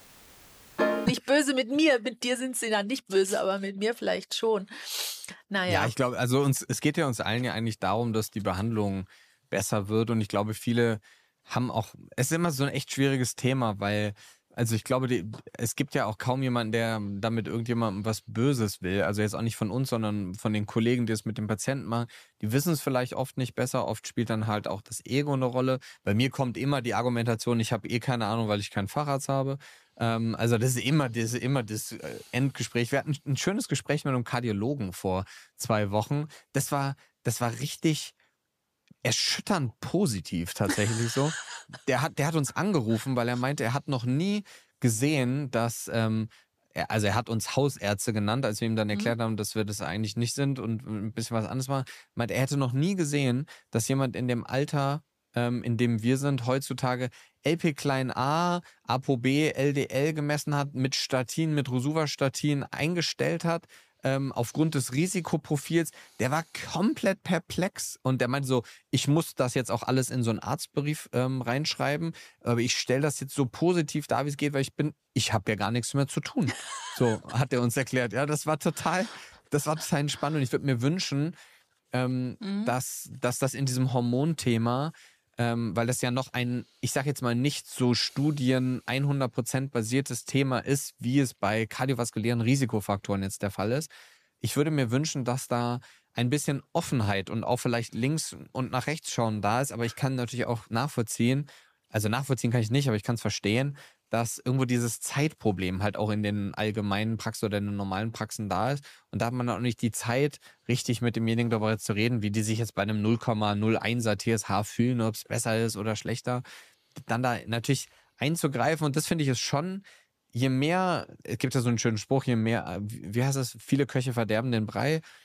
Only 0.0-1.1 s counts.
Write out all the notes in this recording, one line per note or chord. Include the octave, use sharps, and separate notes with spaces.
A3 C#4 F4 A#4 D#5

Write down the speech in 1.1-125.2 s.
nicht böse mit mir. Mit dir sind sie dann nicht böse, aber mit mir vielleicht schon. Naja. Ja, ich glaube, also uns, es geht ja uns allen ja eigentlich darum, dass die Behandlung besser wird und ich glaube, viele haben auch, es ist immer so ein echt schwieriges Thema, weil Also ich glaube, die, es gibt ja auch kaum jemanden, der damit irgendjemandem was Böses will. Also jetzt auch nicht von uns, sondern von den Kollegen, die es mit dem Patienten machen. Die wissen es vielleicht oft nicht besser. Oft spielt dann halt auch das Ego eine Rolle. Bei mir kommt immer die Argumentation, ich habe eh keine Ahnung, weil ich keinen Facharzt habe. Ähm, also das ist immer, das ist immer das äh, Endgespräch. Wir hatten ein schönes Gespräch mit einem Kardiologen vor zwei Wochen. Das war, das war richtig erschütternd positiv tatsächlich so. Der hat, der hat uns angerufen, weil er meinte, er hat noch nie gesehen, dass ähm, er, also er hat uns Hausärzte genannt, als wir ihm dann mhm. erklärt haben, dass wir das eigentlich nicht sind und ein bisschen was anderes machen. Meint, er hätte noch nie gesehen, dass jemand in dem Alter, ähm, in dem wir sind, heutzutage LP klein a, ApoB, LDL gemessen hat, mit Statin, mit Rosuvastatin eingestellt hat ähm, aufgrund des Risikoprofils, der war komplett perplex und der meinte so, ich muss das jetzt auch alles in so einen Arztbrief ähm, reinschreiben, aber ich stelle das jetzt so positiv da, wie es geht, weil ich bin, ich habe ja gar nichts mehr zu tun. So hat er uns erklärt. Ja, das war total, das war total entspannt und ich würde mir wünschen, ähm, mhm. dass, dass das in diesem Hormonthema ähm, weil das ja noch ein, ich sage jetzt mal nicht so Studien 100% basiertes Thema ist, wie es bei kardiovaskulären Risikofaktoren jetzt der Fall ist. Ich würde mir wünschen, dass da ein bisschen Offenheit und auch vielleicht links und nach rechts schauen da ist, aber ich kann natürlich auch nachvollziehen, also nachvollziehen kann ich nicht, aber ich kann es verstehen, dass irgendwo dieses Zeitproblem halt auch in den allgemeinen Praxen oder in den normalen Praxen da ist. Und da hat man auch nicht die Zeit, richtig mit demjenigen darüber zu reden, wie die sich jetzt bei einem 0,01er TSH fühlen, ob es besser ist oder schlechter. Dann da natürlich einzugreifen. Und das finde ich ist schon, je mehr, es gibt ja so einen schönen Spruch, je mehr, wie heißt das, viele Köche verderben den Brei.